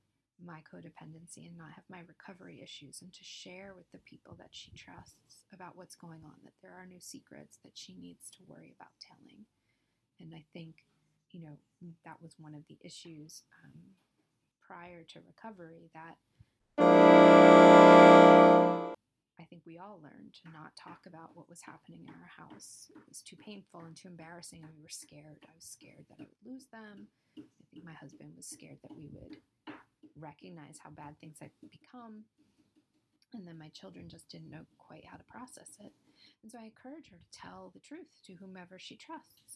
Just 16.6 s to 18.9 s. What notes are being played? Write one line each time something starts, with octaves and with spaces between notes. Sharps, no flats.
F3 G#3 A#3 D4 E4